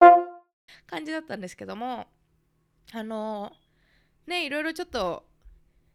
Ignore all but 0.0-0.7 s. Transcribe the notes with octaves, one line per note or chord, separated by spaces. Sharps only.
F4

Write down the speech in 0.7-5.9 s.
感じだったんですけどもあのねいろいろちょっと